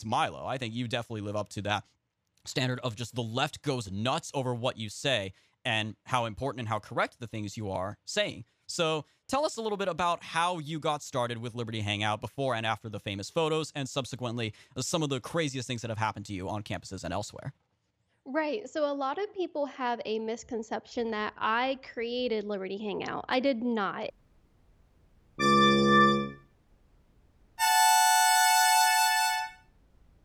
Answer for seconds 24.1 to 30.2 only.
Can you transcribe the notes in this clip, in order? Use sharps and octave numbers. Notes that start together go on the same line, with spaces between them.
C#2 D6 A6
F#5 A5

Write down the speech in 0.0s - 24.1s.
Milo, I think you definitely live up to that standard of just the left goes nuts over what you say and how important and how correct the things you are saying. So, tell us a little bit about how you got started with Liberty Hangout before and after the famous photos, and subsequently some of the craziest things that have happened to you on campuses and elsewhere. Right. So a lot of people have a misconception that I created Liberty Hangout. I did not.